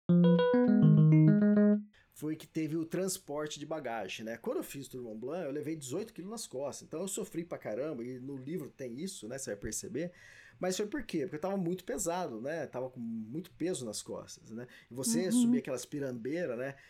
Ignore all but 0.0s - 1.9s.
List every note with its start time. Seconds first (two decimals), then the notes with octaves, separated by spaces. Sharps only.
0.09 F3
0.24 B4
0.39 B4
0.54 B3
0.68 G#3
0.82 D#3
0.97 D#3
1.12 D#4
1.27 G#3
1.42 G#3
1.56 G#3